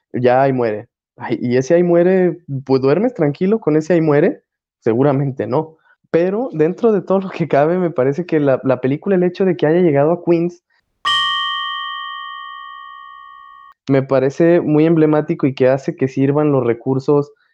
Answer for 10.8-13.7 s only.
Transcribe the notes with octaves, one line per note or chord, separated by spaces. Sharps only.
C#6 D6 A#6 F#7 G7